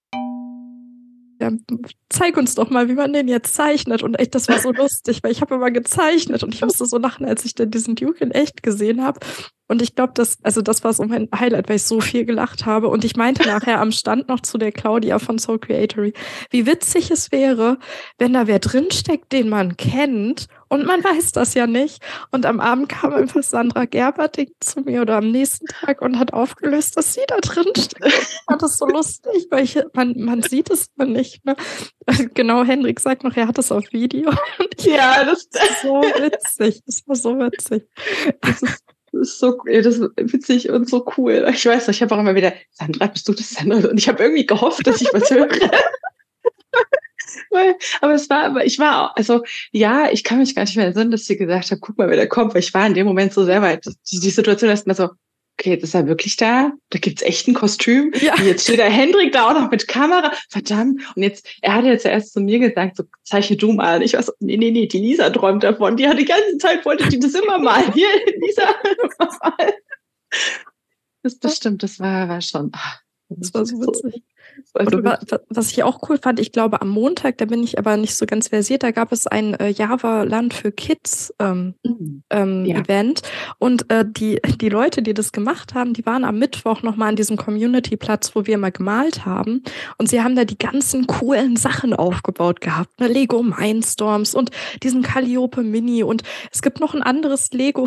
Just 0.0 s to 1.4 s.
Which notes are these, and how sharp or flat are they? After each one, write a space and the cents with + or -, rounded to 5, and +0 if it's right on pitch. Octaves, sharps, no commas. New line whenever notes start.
B3 -15 D#5 +0 G5 +0